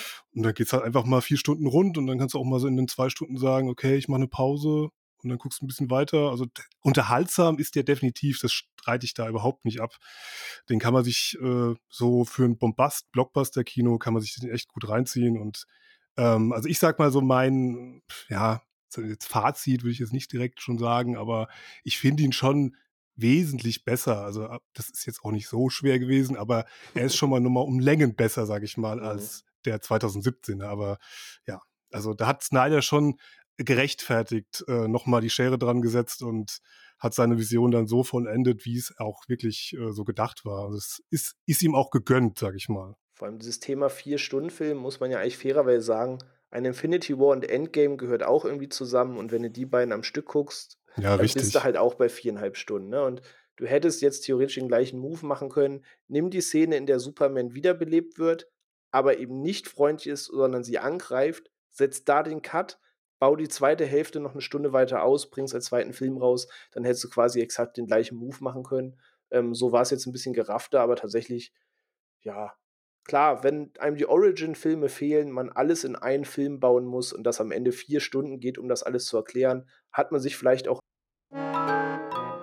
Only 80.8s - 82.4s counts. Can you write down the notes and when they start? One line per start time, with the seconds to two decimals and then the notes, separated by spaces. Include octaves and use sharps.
81.33 D#3 C#4
81.54 B5 E6
81.67 A4 G#5 G6
82.12 B2 F3 B5 D#6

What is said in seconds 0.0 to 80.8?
Und dann geht's halt einfach mal vier Stunden rund und dann kannst du auch mal so in den zwei Stunden sagen, okay, ich mache eine Pause und dann guckst du ein bisschen weiter. Also unterhaltsam ist der definitiv, das streite ich da überhaupt nicht ab. Den kann man sich äh, so für ein Bombast, Blockbuster-Kino kann man sich den echt gut reinziehen und ähm, also ich sag mal so mein, ja, jetzt Fazit würde ich jetzt nicht direkt schon sagen, aber ich finde ihn schon wesentlich besser. Also äh, das ist jetzt auch nicht so schwer gewesen, aber er ist schon mal nur mal um Längen besser, sage ich mal, als der 2017. Aber ja, also da hat Snyder schon gerechtfertigt äh, nochmal die Schere dran gesetzt und hat seine Vision dann so vollendet, wie es auch wirklich äh, so gedacht war. Also es ist, ist ihm auch gegönnt, sag ich mal. Vor allem dieses Thema Vier-Stunden-Film muss man ja eigentlich fairerweise sagen, ein Infinity War und Endgame gehört auch irgendwie zusammen und wenn du die beiden am Stück guckst, ja, dann richtig. bist du halt auch bei viereinhalb Stunden. Ne? Und du hättest jetzt theoretisch den gleichen Move machen können. Nimm die Szene, in der Superman wiederbelebt wird, aber eben nicht freundlich ist, sondern sie angreift, setzt da den Cut, bau die zweite Hälfte noch eine Stunde weiter aus, bringst als zweiten Film raus, dann hättest du quasi exakt den gleichen Move machen können. Ähm, so war es jetzt ein bisschen geraffter, aber tatsächlich, ja, klar, wenn einem die Origin-Filme fehlen, man alles in einen Film bauen muss und das am Ende vier Stunden geht, um das alles zu erklären, hat man sich vielleicht auch